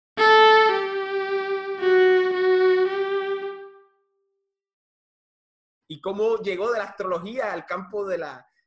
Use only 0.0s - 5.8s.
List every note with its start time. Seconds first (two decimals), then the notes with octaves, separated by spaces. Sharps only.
0.19 A4
0.73 G4
1.80 F#4
2.34 F#4
2.88 G4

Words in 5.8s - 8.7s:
y, cómo llegó de la astrología al campo de la,